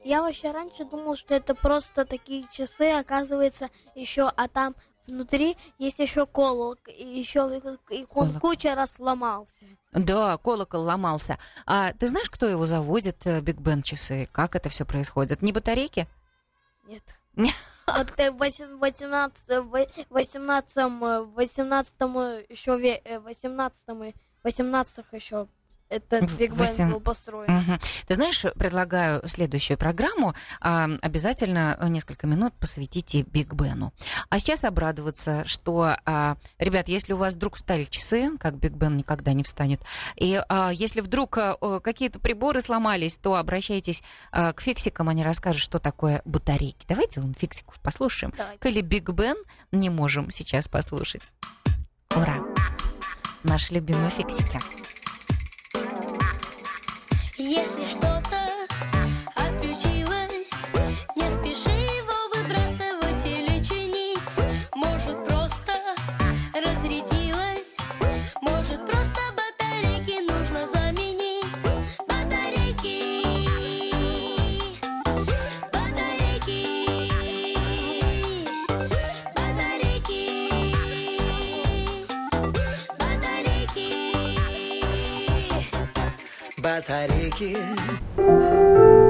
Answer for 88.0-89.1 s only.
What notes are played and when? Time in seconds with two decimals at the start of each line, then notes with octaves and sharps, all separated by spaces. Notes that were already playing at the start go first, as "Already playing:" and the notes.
88.18 G4
88.28 F3 F4
88.52 G4
88.75 A#2 A4